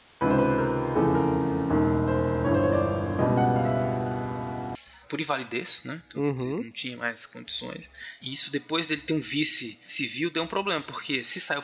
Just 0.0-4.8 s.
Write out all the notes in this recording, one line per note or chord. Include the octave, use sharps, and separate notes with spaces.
C#2 C3 D#3 B4
C5
B4
A#4
F1 E2 C#3 A4
A#4
E1 D#2 D#3
C5
G1 G2 E3 C#5
C5
C#5
D5
C#2 B2 G3 D#5
F#5
F5
E5